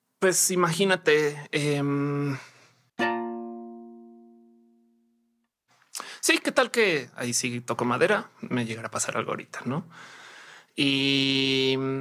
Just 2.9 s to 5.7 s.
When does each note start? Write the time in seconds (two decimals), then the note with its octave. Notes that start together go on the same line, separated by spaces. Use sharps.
2.99 A#3 F4 D5 A5 A#5